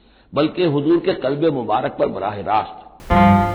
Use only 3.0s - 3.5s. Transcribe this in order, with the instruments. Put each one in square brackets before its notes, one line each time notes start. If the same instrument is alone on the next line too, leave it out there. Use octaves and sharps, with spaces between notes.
[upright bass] G2 [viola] F3